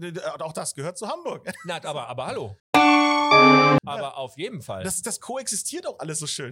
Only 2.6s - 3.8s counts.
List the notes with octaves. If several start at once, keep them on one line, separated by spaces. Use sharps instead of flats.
D4 F#5 C#6
D3 C4 G#4 D#5 G#5 D6